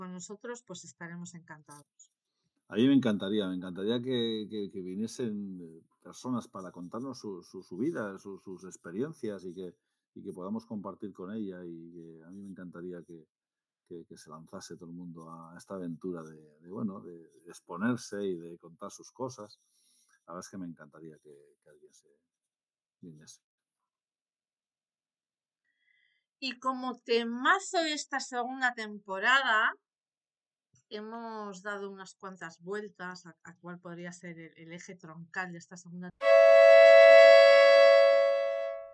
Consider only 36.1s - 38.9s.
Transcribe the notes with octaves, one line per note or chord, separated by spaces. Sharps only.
C#5 E5